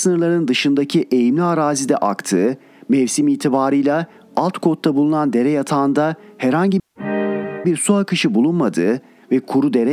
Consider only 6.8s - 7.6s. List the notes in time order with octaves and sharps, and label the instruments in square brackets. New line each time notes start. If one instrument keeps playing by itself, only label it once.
[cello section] D3 G#3 G4 A#4 D#5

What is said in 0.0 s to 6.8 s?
sınırlarının dışındaki eğimli arazide aktığı, mevsim itibarıyla alt kotta bulunan dere yatağında herhangi